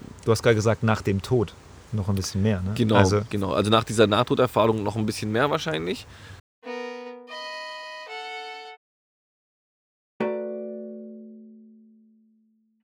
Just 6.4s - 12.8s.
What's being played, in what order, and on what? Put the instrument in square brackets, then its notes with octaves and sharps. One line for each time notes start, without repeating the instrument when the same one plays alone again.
[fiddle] B3 A#4
D#5 B5
A4 F#5
[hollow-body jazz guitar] A3 F#4 A4 B4 D5 A#5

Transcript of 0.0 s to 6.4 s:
Du hast gerade gesagt, nach dem Tod noch ein bisschen mehr. Ne? genau, Also, genau. Also nach dieser Nahtoderfahrung noch ein bisschen mehr wahrscheinlich,